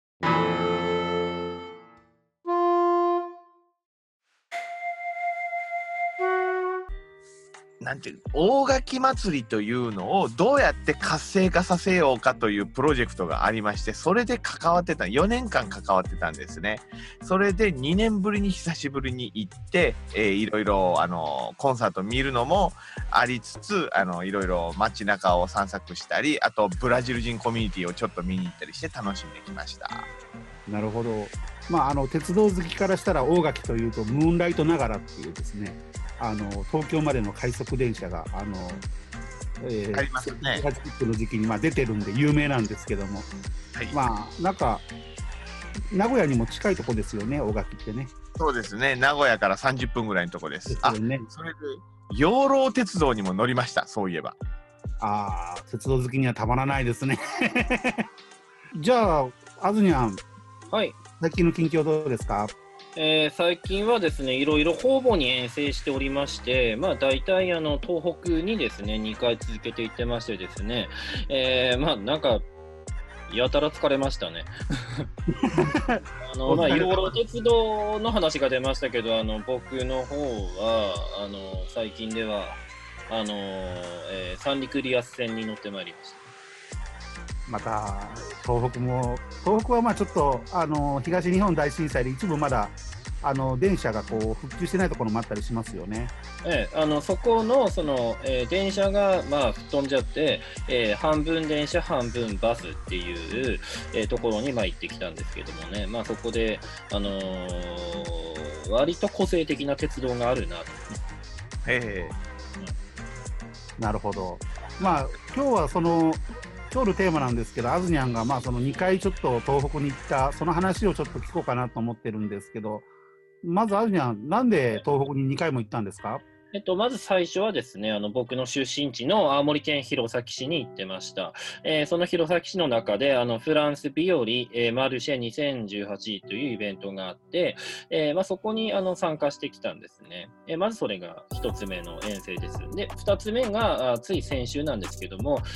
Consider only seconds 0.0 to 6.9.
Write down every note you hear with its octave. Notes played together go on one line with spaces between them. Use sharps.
F2 A#2 E3 A4
F4
F5
F#4